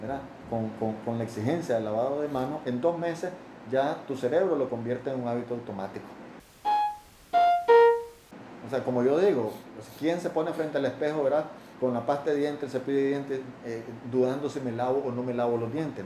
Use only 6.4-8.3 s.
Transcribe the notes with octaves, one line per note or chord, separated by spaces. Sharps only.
G#5
F5
A#4